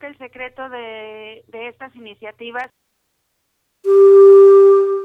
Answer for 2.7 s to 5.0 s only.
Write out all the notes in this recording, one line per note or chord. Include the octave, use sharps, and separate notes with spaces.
G4